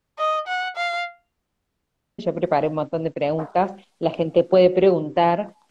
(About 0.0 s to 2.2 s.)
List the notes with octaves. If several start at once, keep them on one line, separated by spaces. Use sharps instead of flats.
D#5
F#5
F5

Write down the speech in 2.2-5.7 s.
Yo preparé un montón de preguntas. La gente puede preguntar.